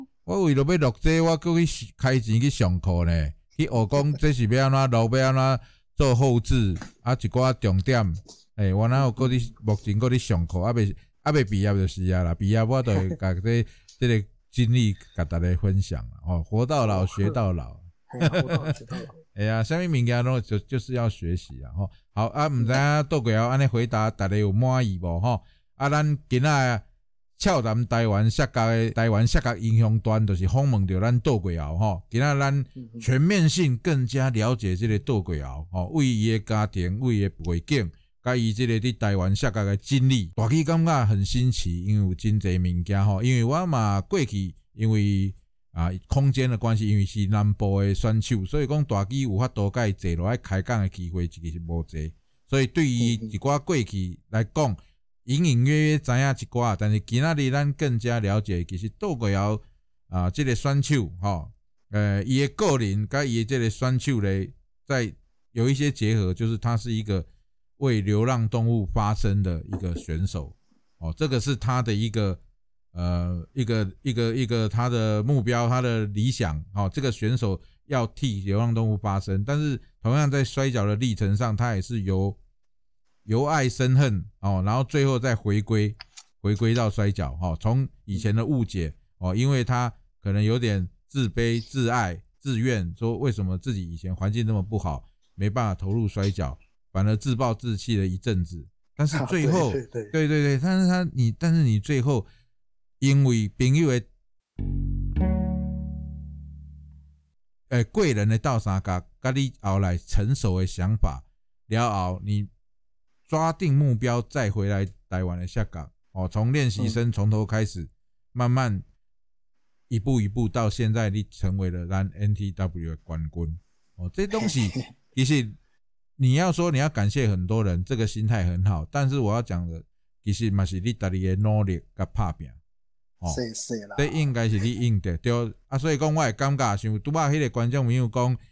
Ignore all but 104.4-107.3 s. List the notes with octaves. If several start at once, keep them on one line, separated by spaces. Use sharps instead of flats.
F#1
D2 F#3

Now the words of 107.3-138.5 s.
诶贵人的倒三角，甲你后来成熟的想法了后，你抓定目标再回来台湾的下岗哦，从练习生从头开始，慢慢 一步一步到现在，你成为了咱 NTW 的冠军 哦。这东西其实你要说你要感谢很多人，这个心态很好，但是我要讲的其实嘛是你家己的努力甲拍拼。哦。这应该是你应的对啊，所以讲我也尴尬，像拄把迄个观众朋友讲，